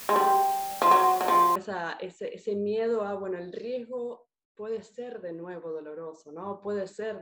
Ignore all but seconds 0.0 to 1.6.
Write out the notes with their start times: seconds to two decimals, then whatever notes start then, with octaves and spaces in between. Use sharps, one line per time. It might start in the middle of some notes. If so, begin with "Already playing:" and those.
0.09 G#3
0.16 G3
0.82 F3
0.91 F#3
1.21 F#3
1.28 F3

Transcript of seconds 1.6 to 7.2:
esa, ese, ese, miedo a, bueno, el riesgo puede ser de nuevo doloroso, ¿no? Puede ser